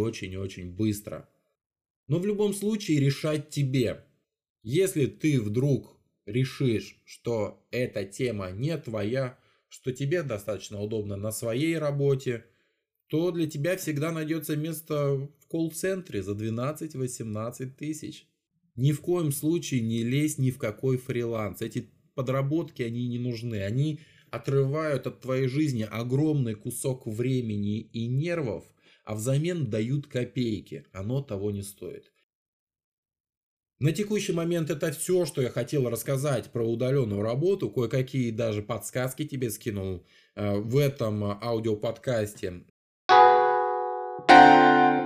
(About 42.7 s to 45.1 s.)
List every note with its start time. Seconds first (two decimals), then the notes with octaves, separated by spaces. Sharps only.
43.09 F#4 G#4 B4
44.29 D3 C4 F4 F#5 G5 A#5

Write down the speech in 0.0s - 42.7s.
очень и очень быстро. Но в любом случае решать тебе. Если ты вдруг решишь, что эта тема не твоя, что тебе достаточно удобно на своей работе, то для тебя всегда найдется место в колл-центре за 12-18 тысяч. Ни в коем случае не лезь ни в какой фриланс. Эти подработки, они не нужны. Они отрывают от твоей жизни огромный кусок времени и нервов, а взамен дают копейки. Оно того не стоит. На текущий момент это все, что я хотел рассказать про удаленную работу. Кое-какие даже подсказки тебе скинул. Э, в этом аудиоподкасте